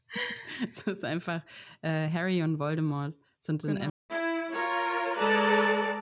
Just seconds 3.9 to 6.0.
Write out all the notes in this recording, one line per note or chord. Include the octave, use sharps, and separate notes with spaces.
E4
F4 A#4 C#5
G#3 A4 B4 D5 A5 A#5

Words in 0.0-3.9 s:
Es ist einfach äh, Harry und Voldemort sind in genau.